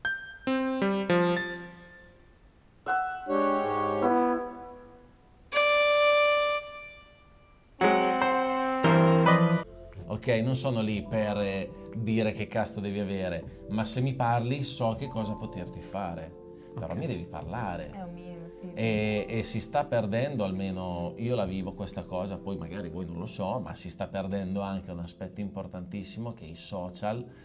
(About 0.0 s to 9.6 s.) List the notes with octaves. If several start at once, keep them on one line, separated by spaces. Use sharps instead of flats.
G6
C4
G3
F3
A6
E5 F#5 E6
G#3 D4 G4 C#5
G#2
B3 E4
D5
F#3 G#3 C4 F#5
C5
G2 E3 A#4 C5 A#5
F3 B4 D5 D#5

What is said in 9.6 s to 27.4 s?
Ok, non sono lì per eh, dire che cazzo devi avere, ma se mi parli so che cosa poterti fare. Però mi devi parlare. È un sì. E, e si sta perdendo, almeno io la vivo questa cosa, poi magari voi non lo so, ma si sta perdendo anche un aspetto importantissimo che i social